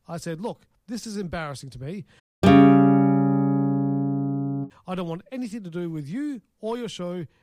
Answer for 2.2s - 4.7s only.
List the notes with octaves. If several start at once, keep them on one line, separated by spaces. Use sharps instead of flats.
C#3 G3